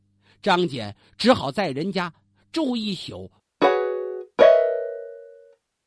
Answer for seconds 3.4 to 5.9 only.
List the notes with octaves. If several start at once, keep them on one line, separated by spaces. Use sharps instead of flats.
F#4 G#4 B4 C#5 F#5
A#4 B4 C#5 D#5 E5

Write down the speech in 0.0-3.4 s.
张简只好在人家住一宿。